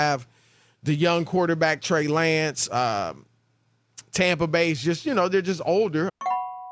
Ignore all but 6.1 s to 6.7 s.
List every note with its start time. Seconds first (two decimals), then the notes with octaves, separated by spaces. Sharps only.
6.21 C#6
6.26 F#5
6.30 B5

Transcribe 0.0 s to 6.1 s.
have the young quarterback Trey Lance. Um, Tampa Bay's just, you know, they're just older.